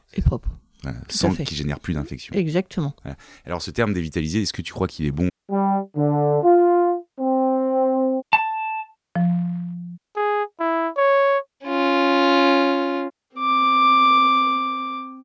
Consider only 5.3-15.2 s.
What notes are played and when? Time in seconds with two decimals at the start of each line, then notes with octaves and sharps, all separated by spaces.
5.50 G3
5.96 D3
6.43 F4
7.20 C4
8.33 A5
9.16 F3
10.16 G#4
10.61 E4
10.97 C#5
11.65 C#4 F4
13.36 C4 D6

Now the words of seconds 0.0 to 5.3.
Et propre. Voilà, sans fait. qu'ils génèrent plus d'infection. Exactement. Alors ce terme dévitaliser, est-ce que tu crois qu'il est bon?